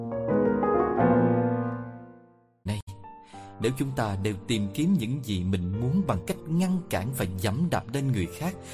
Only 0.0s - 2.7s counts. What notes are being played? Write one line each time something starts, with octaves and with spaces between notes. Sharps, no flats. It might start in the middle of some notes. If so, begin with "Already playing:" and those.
Already playing: A#2 A#3
C#5
D#3 G#3 B3 B4
A#4
G#4
F4
F#4
A#2 F3 B3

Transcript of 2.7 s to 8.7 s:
nay. Nếu chúng ta đều tìm kiếm những gì mình muốn bằng cách ngăn cản và dẫm đạp lên người khác